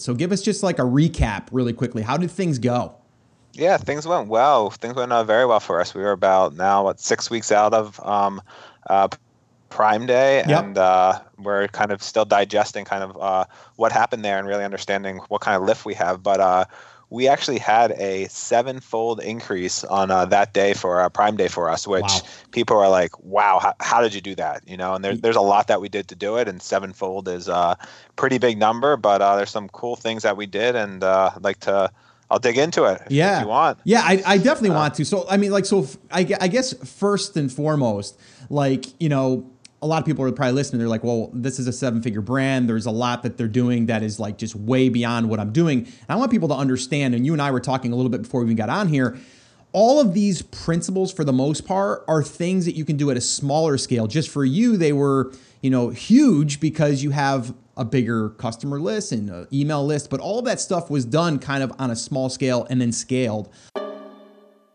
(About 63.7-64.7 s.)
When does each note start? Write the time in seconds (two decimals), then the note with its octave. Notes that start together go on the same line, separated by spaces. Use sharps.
63.76 G#3 C#4 D5